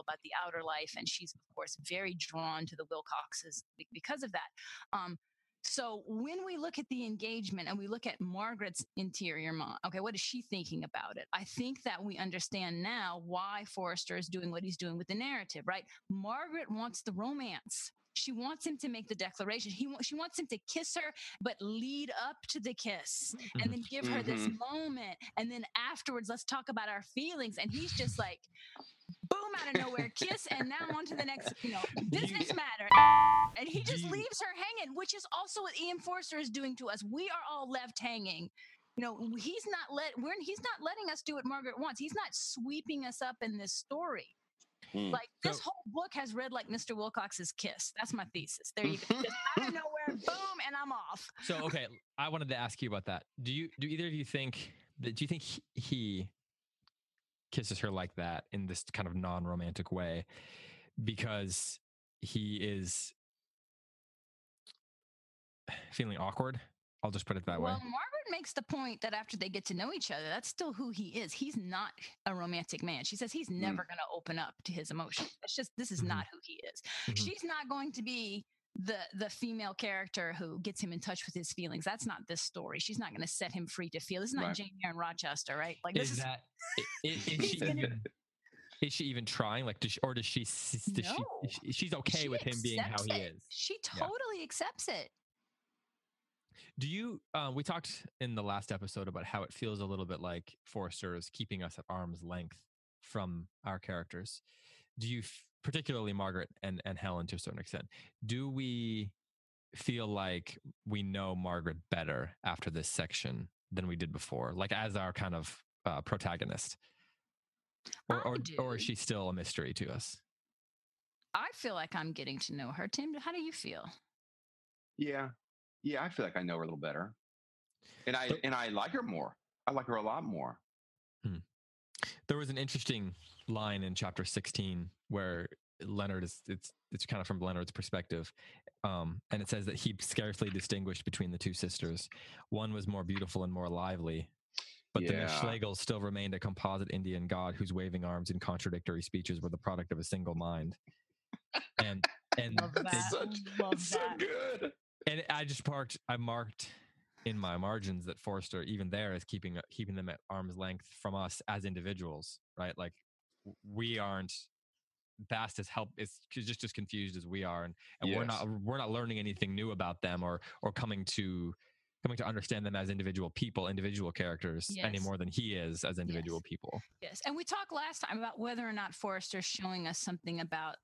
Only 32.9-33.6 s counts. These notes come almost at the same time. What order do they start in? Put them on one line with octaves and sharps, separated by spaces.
B5 D6 A5